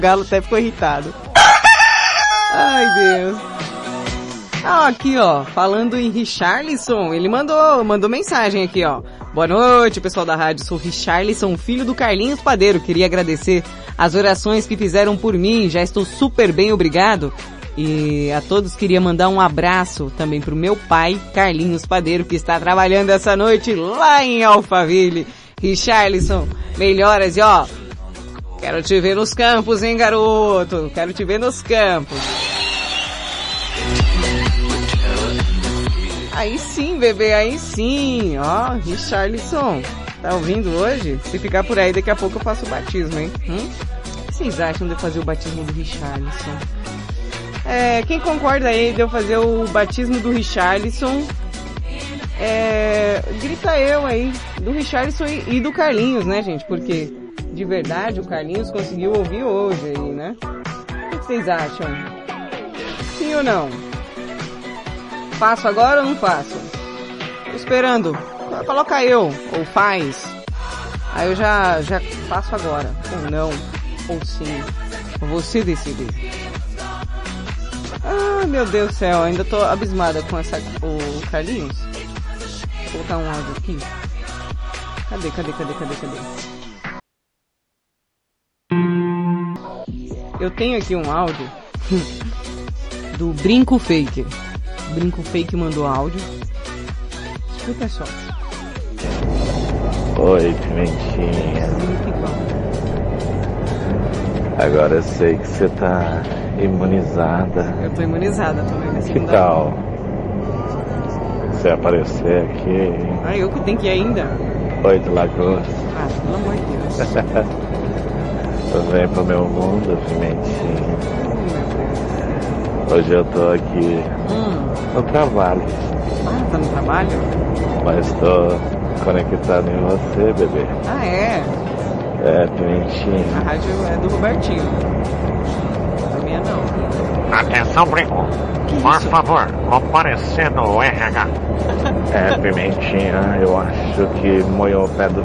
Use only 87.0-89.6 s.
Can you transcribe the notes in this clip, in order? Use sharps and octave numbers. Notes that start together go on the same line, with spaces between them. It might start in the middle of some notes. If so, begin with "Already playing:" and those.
F3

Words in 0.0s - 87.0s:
galo até ficou irritado. Ai, Deus. Ah, aqui, ó, falando em Richarlison, ele mandou, mandou mensagem aqui, ó. Boa noite, pessoal da rádio. Sou Richarlison, filho do Carlinhos Padeiro. Queria agradecer as orações que fizeram por mim. Já estou super bem, obrigado. E a todos queria mandar um abraço também pro meu pai, Carlinhos Padeiro, que está trabalhando essa noite lá em Alphaville. Richarlison, melhoras e ó, quero te ver nos campos, hein, garoto? Quero te ver nos campos. Aí sim, bebê, aí sim. Ó, Richarlison. Tá ouvindo hoje? Se ficar por aí, daqui a pouco eu faço o batismo, hein? Hum? O que vocês acham de eu fazer o batismo do Richarlison? É, quem concorda aí de eu fazer o batismo do Richarlison? É, grita eu aí, do Richarlison e, e do Carlinhos, né, gente? Porque, de verdade, o Carlinhos conseguiu ouvir hoje aí, né? O que vocês acham? Sim ou não? Faço agora ou não faço? Tô esperando. Coloca eu, ou faz. Aí eu já, já faço agora. Ou não, ou sim. Você decide. Ah, meu Deus do céu, ainda tô abismada com essa, o Carlinhos. Colocar um áudio aqui. Cadê, cadê, cadê, cadê, cadê?